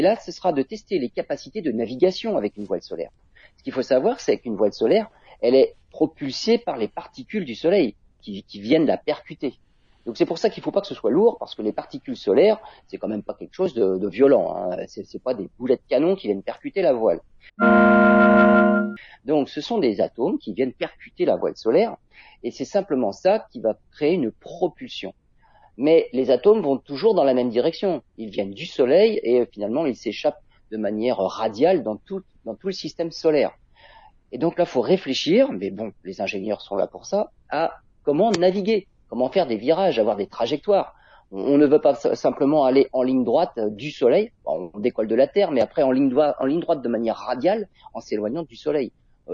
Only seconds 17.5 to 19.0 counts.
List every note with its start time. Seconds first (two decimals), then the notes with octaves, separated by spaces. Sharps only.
17.61 A#2 G#3 A#3 F6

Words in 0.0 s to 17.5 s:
là, ce sera de tester les capacités de navigation avec une voile solaire. Qu'il faut savoir, c'est qu'une voile solaire, elle est propulsée par les particules du Soleil qui, viennent la percuter. Donc c'est pour ça qu'il ne faut pas que ce soit lourd, parce que les particules solaires, c'est quand même pas quelque chose de, violent. Hein. C'est pas des boulets de canon qui viennent percuter la voile.